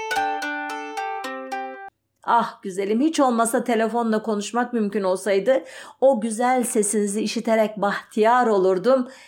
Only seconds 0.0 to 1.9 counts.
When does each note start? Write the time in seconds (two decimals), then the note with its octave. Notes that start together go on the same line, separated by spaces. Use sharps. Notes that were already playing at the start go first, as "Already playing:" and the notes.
Already playing: A4
0.11 F#5
0.16 D4 G5
0.42 D4
0.70 A4
0.97 G4
1.24 C4
1.52 G4